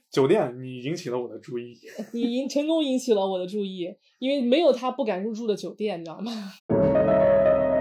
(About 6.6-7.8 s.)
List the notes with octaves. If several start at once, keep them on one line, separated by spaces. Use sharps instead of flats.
C2 C3 D#3 A3 C#5
C#5
D#5
E5
C#5
D#5